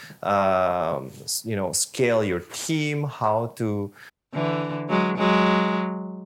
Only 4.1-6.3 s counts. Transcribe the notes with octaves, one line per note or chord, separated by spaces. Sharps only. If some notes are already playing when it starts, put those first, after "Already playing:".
D3 E3
F#3 G#3
F#3 G#3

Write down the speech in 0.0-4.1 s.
um, you know, scale your team, how to